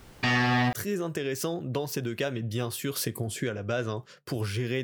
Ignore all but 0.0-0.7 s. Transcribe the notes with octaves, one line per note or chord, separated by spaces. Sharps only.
B2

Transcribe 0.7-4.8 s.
très intéressant dans ces deux cas, mais bien sûr c'est conçu à la base hein, pour gérer